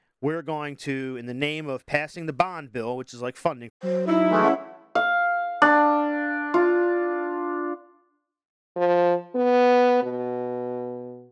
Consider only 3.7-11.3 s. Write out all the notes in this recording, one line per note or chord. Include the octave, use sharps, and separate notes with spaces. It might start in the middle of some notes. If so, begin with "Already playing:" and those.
F#3 C5
D#4 E4
E3 G#3 A3
C#4 F#5
F5
D4
F4
F3
B3
B2